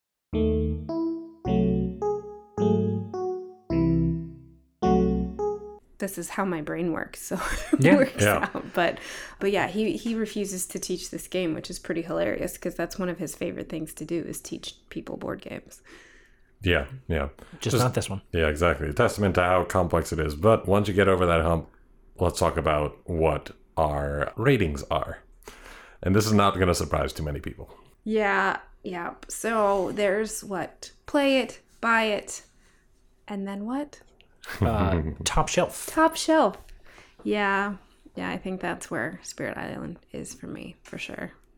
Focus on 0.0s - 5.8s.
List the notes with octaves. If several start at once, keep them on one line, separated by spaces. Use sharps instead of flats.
D#2 D#3 A3
E4
C2 C3 F#3 A3 F#4
G#4
G#2 F#3 A3 G#4
F#4
C2 C3 E3 E4
C2 C3 F#3 A3 F#4
G#4